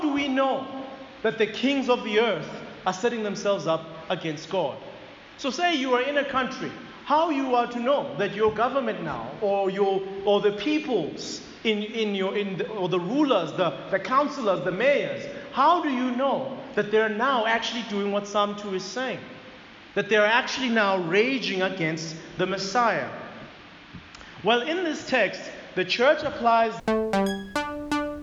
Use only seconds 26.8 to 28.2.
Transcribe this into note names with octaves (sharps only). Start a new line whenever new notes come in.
A3
G3
G#6
D4
D4